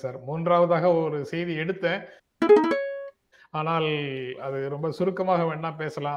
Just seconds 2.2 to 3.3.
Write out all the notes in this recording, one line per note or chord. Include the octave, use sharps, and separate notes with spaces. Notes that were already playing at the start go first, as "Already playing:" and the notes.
E4
G#4
D#4
E4
C#5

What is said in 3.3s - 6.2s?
ஆனால் அது ரொம்ப சுருக்கமாக வேணா பேசலாம்.